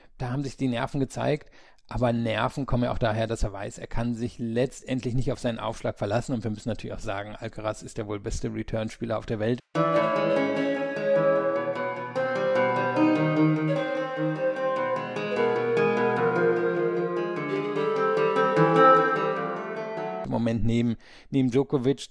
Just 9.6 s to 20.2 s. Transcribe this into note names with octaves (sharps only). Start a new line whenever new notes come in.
E3 D5
A2 D5
C#5
G#3
C#5
C#4
C#4 C#5
C#4
G#3
E3
B2
B2
B2
B2
C4 C5
G3
B2
G3
D#4
D#3
D#3
D#3
C#5
C4 C5
C4
D#3
G3
C4
B2
G#3
G#3
B4
B2 A#4
B2
G#3
B2
F2
F3
G#3
F3
F3
G#3
D3
G4
G#3
G#4
G3 A4
C4
G3
C4
E3
C4
C4
G3
F2
A3
A3
F#3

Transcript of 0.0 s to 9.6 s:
Da haben sich die Nerven gezeigt. Aber Nerven kommen ja auch daher, dass er weiß, er kann sich letztendlich nicht auf seinen Aufschlag verlassen. Und wir müssen natürlich auch sagen, Alcaraz ist der wohl beste Return-Spieler auf der Welt